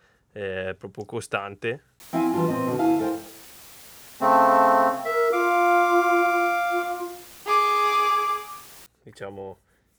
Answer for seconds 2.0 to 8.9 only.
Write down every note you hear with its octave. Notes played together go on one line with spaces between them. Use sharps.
C4 E4 E5 F5 G#5
E3 G3 G#3 D4 F4
A#2 C4 D#5
B2 D3
D2 E4 F5 G#5 A5
A4 A#4 C5 D5 G5
C#3 A3 C4 A5
A#4 E5
F4 F5 D6
F4
G#4 D6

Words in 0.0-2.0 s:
eh, proprio costante,